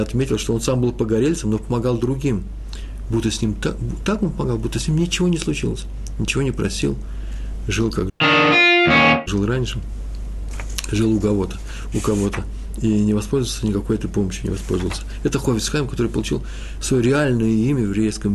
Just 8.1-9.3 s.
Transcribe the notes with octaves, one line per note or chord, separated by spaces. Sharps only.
D#3 D4
F4
D#2 C#4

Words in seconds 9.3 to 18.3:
жил раньше, жил у кого-то, у кого-то, и не воспользовался никакой этой помощью, не воспользовался. Это Ховицхайм, который получил свое реальное имя в еврейском